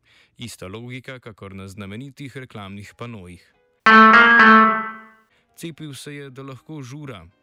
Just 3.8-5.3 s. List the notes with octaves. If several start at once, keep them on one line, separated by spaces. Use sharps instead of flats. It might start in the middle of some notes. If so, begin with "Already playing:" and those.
A3
A#3
A3